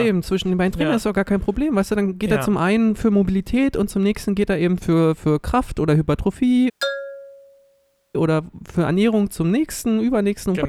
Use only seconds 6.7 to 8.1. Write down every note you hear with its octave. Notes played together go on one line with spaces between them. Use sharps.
C#5 F6 G#6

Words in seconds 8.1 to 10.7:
oder für Ernährung zum nächsten, übernächsten, Genau.